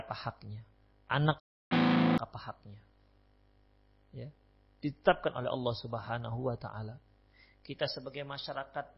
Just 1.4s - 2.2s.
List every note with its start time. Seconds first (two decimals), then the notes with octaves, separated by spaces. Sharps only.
1.72 A2 E3 B3